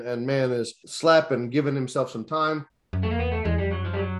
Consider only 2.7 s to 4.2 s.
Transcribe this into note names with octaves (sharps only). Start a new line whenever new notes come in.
F#2
F2 A3
A#3
E2 B3
A3
E2 G#3
F2 G3
F#3
F#2
F3
G3
F#3